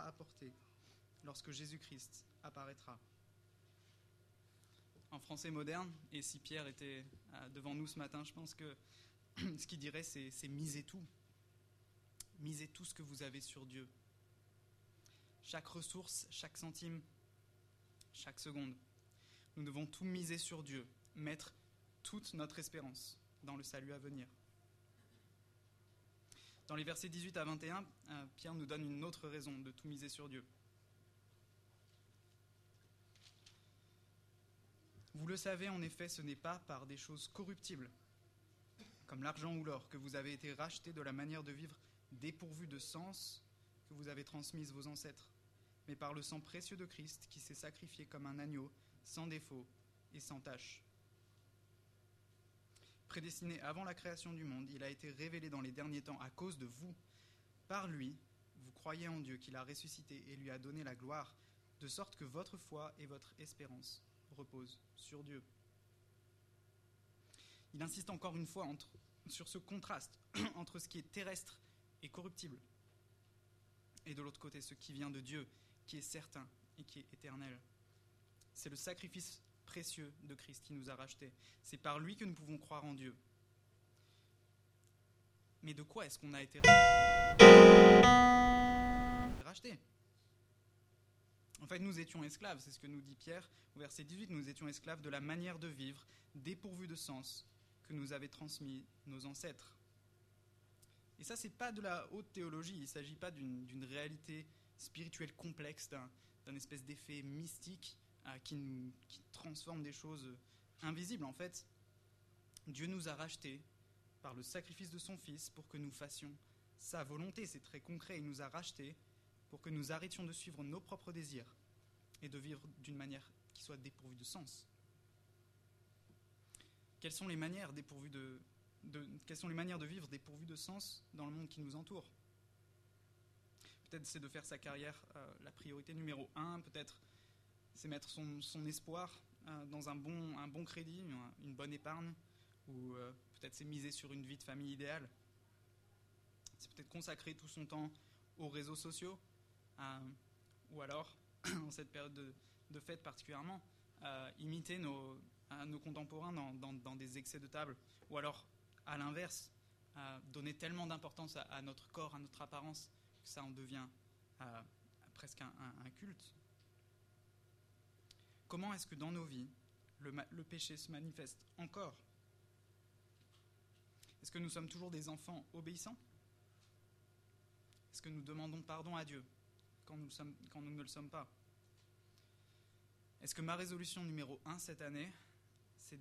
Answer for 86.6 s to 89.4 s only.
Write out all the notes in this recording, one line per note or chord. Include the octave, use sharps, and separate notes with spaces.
B4 F5
F#3 G#3 B3 C4 A#4 B4
B3